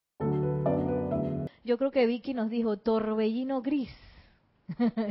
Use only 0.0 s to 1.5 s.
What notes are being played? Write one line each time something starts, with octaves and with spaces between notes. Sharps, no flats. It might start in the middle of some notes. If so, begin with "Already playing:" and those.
D2 D3 F#3 A4
B4
F#2 F#3 B3 D4 D5
B4
E2 D3 F#3 A3 E5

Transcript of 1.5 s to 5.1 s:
yo creo que Vicky nos dijo, torbellino gris.